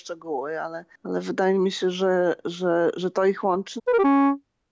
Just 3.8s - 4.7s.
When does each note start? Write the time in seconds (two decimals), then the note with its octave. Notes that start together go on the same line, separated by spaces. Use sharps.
3.88 B4
3.93 A#4
3.99 G4
4.04 C#4